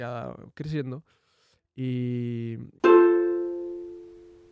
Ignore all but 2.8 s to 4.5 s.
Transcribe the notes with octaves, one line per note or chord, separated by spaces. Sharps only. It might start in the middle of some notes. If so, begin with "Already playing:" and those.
F4 A4 C5